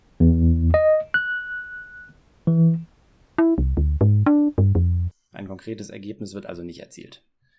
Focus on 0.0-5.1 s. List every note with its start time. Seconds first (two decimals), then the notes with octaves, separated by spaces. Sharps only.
0.20 E2
0.74 D#5
1.14 F#6
2.47 E3
3.38 E4
3.58 C2
3.77 D2
4.01 G#2
4.26 D4
4.58 G2
4.75 F2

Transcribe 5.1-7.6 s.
Ein konkretes Ergebnis wird also nicht erzielt.